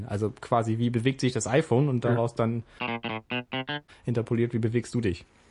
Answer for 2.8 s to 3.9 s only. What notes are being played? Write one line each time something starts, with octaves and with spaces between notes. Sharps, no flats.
B2
A#2
A#2
A2
B2
C3
D3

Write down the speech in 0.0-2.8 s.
Also quasi, wie bewegt sich das iPhone und daraus dann